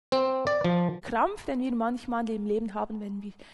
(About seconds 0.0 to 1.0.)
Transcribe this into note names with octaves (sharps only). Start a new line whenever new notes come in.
C4
D5
F3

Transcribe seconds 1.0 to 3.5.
Krampf, den wir manchmal im Leben haben, wenn wir